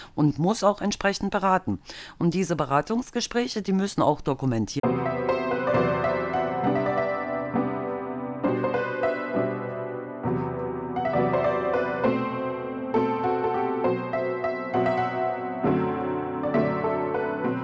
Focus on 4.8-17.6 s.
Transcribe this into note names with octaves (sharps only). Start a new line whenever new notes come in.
E2 C3 F#3 B3 C5
E5
C5
B4
D5
E2 C3 F#3 B3 C5
E5
F#5
C3 G3 B3 D4 F#5
E5
D5
E5
C3 G3 B3 D4
B2 G3 D4 C5
C5
B4
E5
B2 G3 D4
E2 C3 F#3 B3
F#5
E5
E2 C3 F#3 B3 D5
C5
D5
B4
B2 A3 C4 C5
B2 A3 C4 A4
F#4
A4
G4
B2 F#3 C4 C5
E5
E5
B2 F#3 C4 F#5
E5
F#5
F#2 D3 F#3 A3 C4
D5
F#2 D3 F#3 A3 C4 E5
A4
B4
B2 F#3 C4